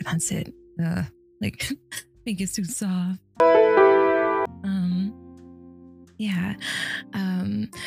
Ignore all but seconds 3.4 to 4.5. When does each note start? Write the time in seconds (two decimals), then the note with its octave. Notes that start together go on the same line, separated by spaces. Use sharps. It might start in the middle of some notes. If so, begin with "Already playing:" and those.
Already playing: E4 B4
3.55 A4
3.77 G4